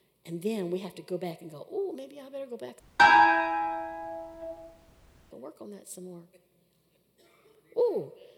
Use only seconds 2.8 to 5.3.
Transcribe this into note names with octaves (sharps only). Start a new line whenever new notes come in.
E4 G#5 A#5 G6